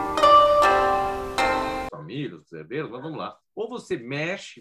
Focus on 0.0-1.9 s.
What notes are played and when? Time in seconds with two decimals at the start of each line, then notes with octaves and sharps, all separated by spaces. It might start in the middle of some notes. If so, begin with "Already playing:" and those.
Already playing: D#3 G3 D4
0.17 D#5
0.23 D5
0.62 D3 G3 C4
1.38 D#3 A3 C4